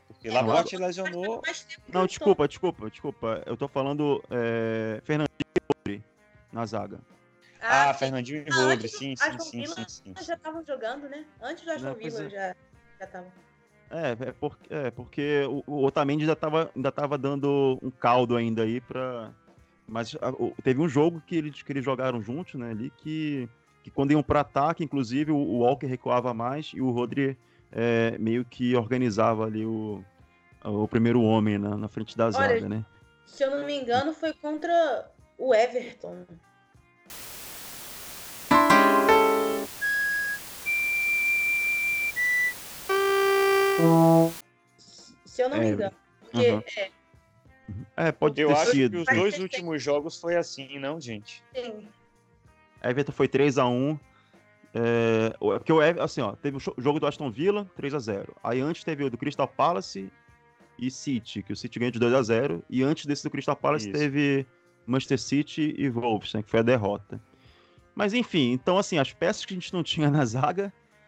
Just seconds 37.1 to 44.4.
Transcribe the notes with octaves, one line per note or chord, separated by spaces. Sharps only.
D4 E4 C6
G#3 C#4 G4
A4
G#6
D7
B6
G4
E3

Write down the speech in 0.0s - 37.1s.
Porque é, Laporte lesionou. Não, desculpa, desculpa, desculpa. Eu tô falando é, Fernandinho na zaga. Ah, ah Fernandinho e Rodri, sim, sim, sim, sim, sim, Já estavam jogando, né? Antes do Aston Villa é. já estavam. É, é, por, é porque o, o Otamendi ainda tava, ainda tava dando um caldo ainda aí para Mas a, o, teve um jogo que eles, que eles jogaram juntos, né, ali, que, que quando iam para ataque, inclusive, o, o, Walker recuava mais e o Rodri é, meio que organizava ali o, o primeiro homem na, na frente da zaga, Olha, né? Se eu não me engano, foi contra o Everton.